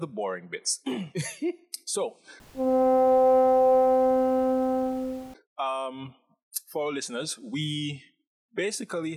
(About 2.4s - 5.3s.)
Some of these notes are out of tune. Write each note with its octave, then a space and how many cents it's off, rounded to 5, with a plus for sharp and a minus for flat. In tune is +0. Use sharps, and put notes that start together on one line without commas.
C4 -20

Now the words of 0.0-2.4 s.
the boring bits. so,